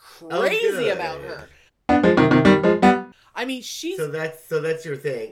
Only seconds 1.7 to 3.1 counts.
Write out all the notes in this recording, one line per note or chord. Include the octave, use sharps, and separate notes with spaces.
B3 D4
F3 G#3
C3 D#3
C3 D#3
D#3 G3
F3 G#3
G3 B3